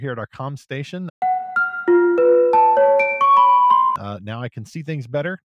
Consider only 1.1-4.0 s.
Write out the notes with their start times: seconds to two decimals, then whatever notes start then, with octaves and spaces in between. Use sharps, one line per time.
1.22 F#5
1.56 F6
1.88 F4
2.18 B4
2.53 A5
2.77 C#5
3.00 D7
3.21 C#6
3.37 B5
3.70 C6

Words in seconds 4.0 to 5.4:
Uh, now I can see things better.